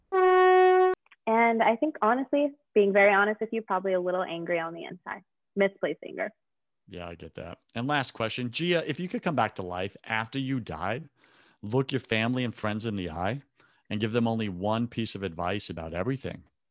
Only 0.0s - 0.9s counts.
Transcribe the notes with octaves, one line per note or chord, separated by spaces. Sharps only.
F#4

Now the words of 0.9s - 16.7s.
and I think honestly, being very honest with you, probably a little angry on the inside, misplaced anger. Yeah, I get that. And last question, Gia, if you could come back to life after you died, look your family and friends in the eye and give them only one piece of advice about everything